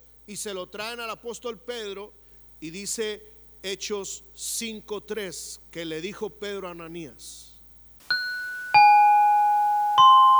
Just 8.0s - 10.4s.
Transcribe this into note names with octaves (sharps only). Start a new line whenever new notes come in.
F#6
G#5
C6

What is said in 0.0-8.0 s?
y se lo traen al apóstol Pedro y dice Hechos 5.3, que le dijo Pedro a Ananías,